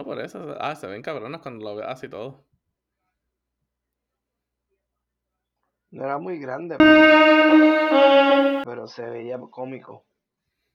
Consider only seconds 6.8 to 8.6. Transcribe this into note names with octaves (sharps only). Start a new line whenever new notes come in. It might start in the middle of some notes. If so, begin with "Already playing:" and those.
Already playing: D#4
D#4
C#4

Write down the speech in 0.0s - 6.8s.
por eso. Ah, se ven cabronas cuando lo ves así todo. No era muy grande,